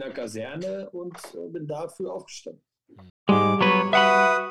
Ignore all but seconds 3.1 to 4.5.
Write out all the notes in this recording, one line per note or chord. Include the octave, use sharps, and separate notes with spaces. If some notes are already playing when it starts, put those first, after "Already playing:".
G#2 G3 G#3 D6
F#3 B3 B4 C#5
F#4 B4 E5 F#5 B5 D#6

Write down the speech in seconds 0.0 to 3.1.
der Kaserne und bin dafür aufgestanden.